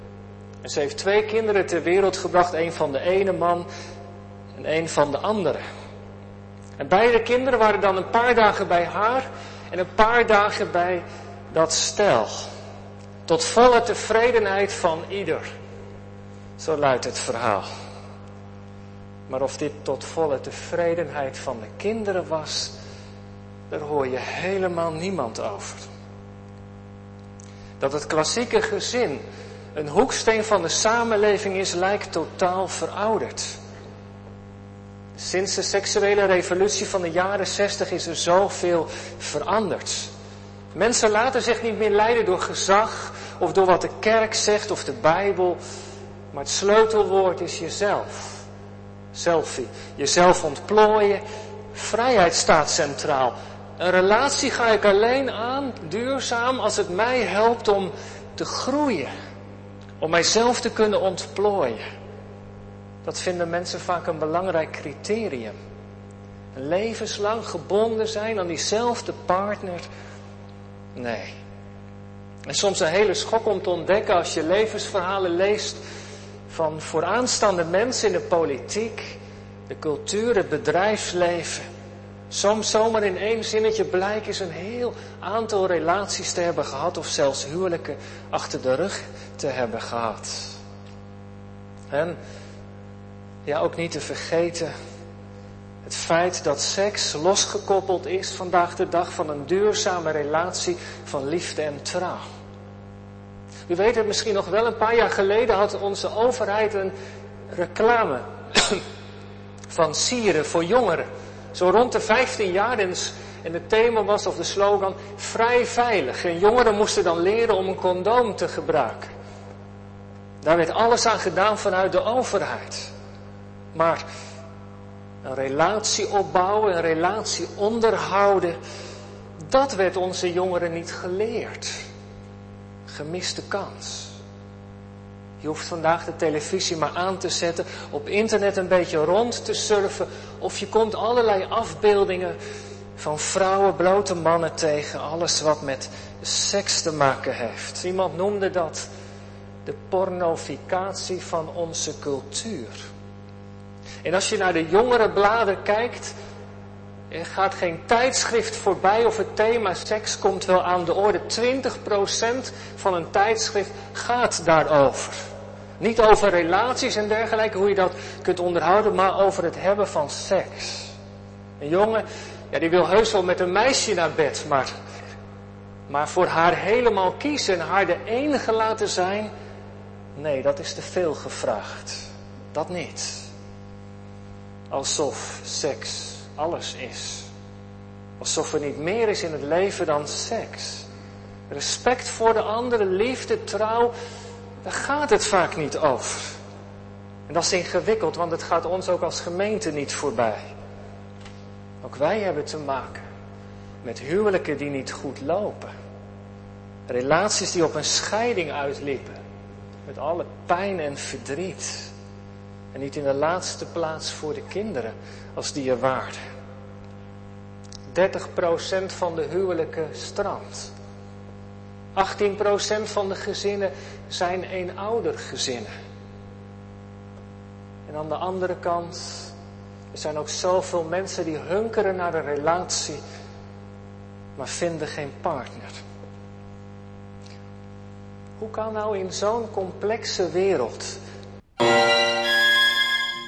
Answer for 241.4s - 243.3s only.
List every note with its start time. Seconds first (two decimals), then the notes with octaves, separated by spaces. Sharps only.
241.60 A#2 G5 F6 B6
242.25 C6 G#6 A6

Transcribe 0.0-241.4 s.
En ze heeft twee kinderen ter wereld gebracht, een van de ene man en een van de andere. En beide kinderen waren dan een paar dagen bij haar en een paar dagen bij dat stel. Tot volle tevredenheid van ieder. Zo luidt het verhaal. Maar of dit tot volle tevredenheid van de kinderen was, daar hoor je helemaal niemand over. Dat het klassieke gezin een hoeksteen van de samenleving is, lijkt totaal verouderd. Sinds de seksuele revolutie van de jaren 60 is er zoveel veranderd. Mensen laten zich niet meer leiden door gezag of door wat de kerk zegt of de Bijbel. Maar het sleutelwoord is jezelf. Selfie. Jezelf ontplooien. Vrijheid staat centraal. Een relatie ga ik alleen aan, duurzaam, als het mij helpt om te groeien. Om mijzelf te kunnen ontplooien. Dat vinden mensen vaak een belangrijk criterium. Levenslang gebonden zijn aan diezelfde partner. Nee. En soms een hele schok om te ontdekken als je levensverhalen leest van vooraanstaande mensen in de politiek, de cultuur, het bedrijfsleven. Soms zomaar in één zinnetje blijkt is een heel aantal relaties te hebben gehad of zelfs huwelijken achter de rug te hebben gehad. En ja, ook niet te vergeten het feit dat seks losgekoppeld is vandaag de dag van een duurzame relatie van liefde en trouw. U weet het misschien nog wel, een paar jaar geleden had onze overheid een reclame van sieren voor jongeren. Zo rond de 15 jaar en, en het thema was of de slogan vrij veilig. En jongeren moesten dan leren om een condoom te gebruiken. Daar werd alles aan gedaan vanuit de overheid. Maar een relatie opbouwen, een relatie onderhouden, dat werd onze jongeren niet geleerd. gemiste kans. Je hoeft vandaag de televisie maar aan te zetten, op internet een beetje rond te surfen, of je komt allerlei afbeeldingen van vrouwen, blote mannen tegen, alles wat met seks te maken heeft. Iemand noemde dat de pornoficatie van onze cultuur. En als je naar de jongere bladen kijkt, gaat geen tijdschrift voorbij of het thema seks komt wel aan de orde. 20% van een tijdschrift gaat daarover. Niet over relaties en dergelijke, hoe je dat kunt onderhouden, maar over het hebben van seks. Een jongen, ja, die wil heus wel met een meisje naar bed, maar, maar voor haar helemaal kiezen en haar de enige laten zijn, nee, dat is te veel gevraagd. Dat niet. Alsof seks alles is. Alsof er niet meer is in het leven dan seks. Respect voor de andere, liefde, trouw, daar gaat het vaak niet over. En dat is ingewikkeld, want het gaat ons ook als gemeente niet voorbij. Ook wij hebben te maken met huwelijken die niet goed lopen. Relaties die op een scheiding uitliepen. Met alle pijn en verdriet. En niet in de laatste plaats voor de kinderen als die er waren. 30% van de huwelijken strandt. 18% van de gezinnen zijn eenoudergezinnen. En aan de andere kant, er zijn ook zoveel mensen die hunkeren naar een relatie, maar vinden geen partner. Hoe kan nou in zo'n complexe wereld,